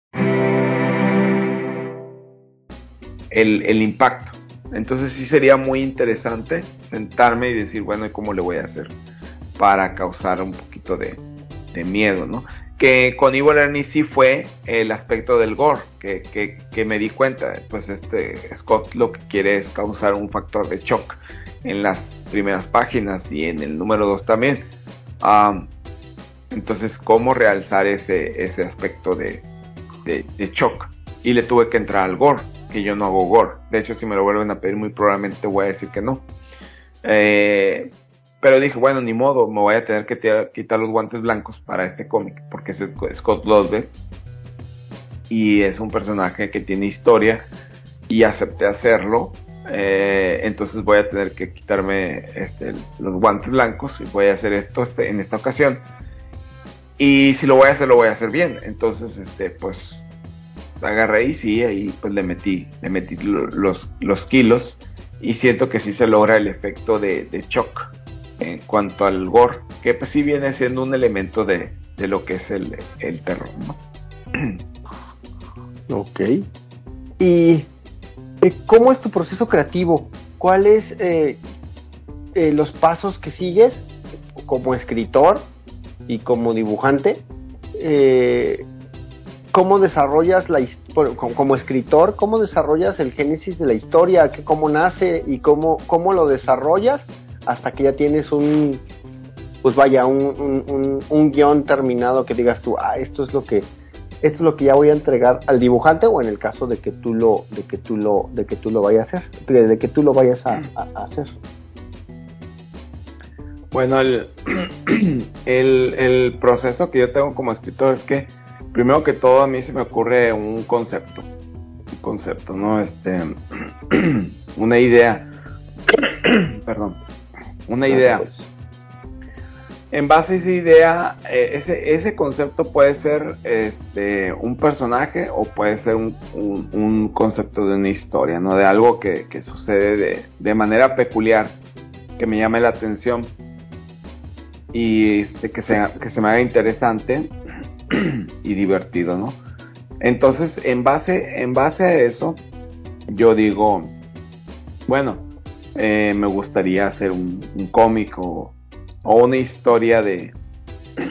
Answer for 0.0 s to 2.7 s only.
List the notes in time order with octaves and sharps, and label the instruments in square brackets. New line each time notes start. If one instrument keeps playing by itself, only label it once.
[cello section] C3 E3 G3